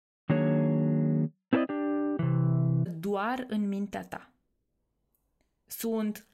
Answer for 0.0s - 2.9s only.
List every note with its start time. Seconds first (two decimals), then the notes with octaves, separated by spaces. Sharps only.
0.29 D#3 F#3 A#3 D4 G#4 C#5
1.53 C4 E4 A4 A#4 D5 D#5
1.69 D4 G4
2.19 C3 E3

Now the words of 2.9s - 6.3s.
doar în mintea ta. Sunt